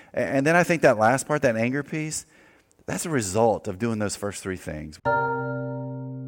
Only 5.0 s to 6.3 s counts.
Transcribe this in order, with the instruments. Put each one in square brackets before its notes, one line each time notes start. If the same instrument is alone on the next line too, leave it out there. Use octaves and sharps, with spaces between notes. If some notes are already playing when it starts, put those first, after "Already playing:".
[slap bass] C3 [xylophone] A#4 D5 G5 A#5 F6